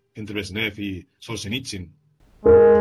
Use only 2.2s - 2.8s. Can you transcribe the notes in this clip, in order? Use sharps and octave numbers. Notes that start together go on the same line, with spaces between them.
G#3 A#4